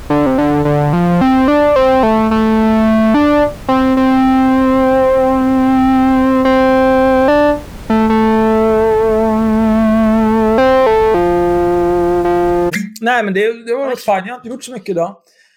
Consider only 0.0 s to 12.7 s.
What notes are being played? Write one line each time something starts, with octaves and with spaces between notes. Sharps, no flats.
D3
C3
D3
D3
F3
C4
D4
C4
A3
A3
D4
C4
C4
C4
D4
A3
A3
C4
A3
F3
F3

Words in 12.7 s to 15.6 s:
Nej, men det, det var rätt fine. Jag har inte gjort så mycket idag.